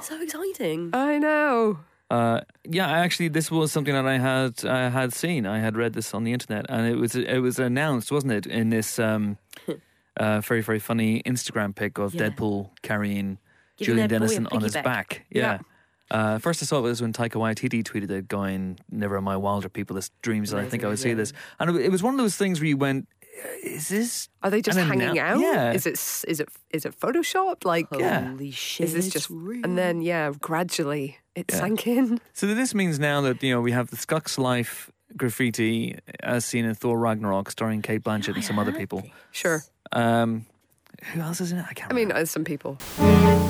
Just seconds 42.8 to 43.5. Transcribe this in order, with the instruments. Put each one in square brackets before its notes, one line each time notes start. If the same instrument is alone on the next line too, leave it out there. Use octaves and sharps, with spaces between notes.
[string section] F2 D3 G#3 D4